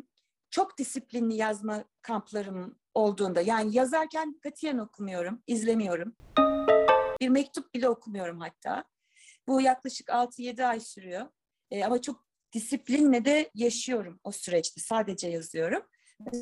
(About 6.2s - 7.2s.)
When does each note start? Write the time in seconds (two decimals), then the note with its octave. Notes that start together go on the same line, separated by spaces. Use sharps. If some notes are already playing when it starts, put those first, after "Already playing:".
6.37 C#4 D#5 D#6
6.68 A4 D#5 E5
6.88 C5 A5 D6